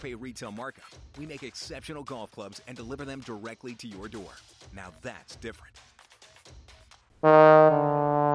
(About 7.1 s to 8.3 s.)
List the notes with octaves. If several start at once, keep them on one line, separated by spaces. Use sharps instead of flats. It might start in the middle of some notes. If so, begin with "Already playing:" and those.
D#3
D3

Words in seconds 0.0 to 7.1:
pay retail markup. We make exceptional golf clubs and deliver them directly to your door. Now that's different.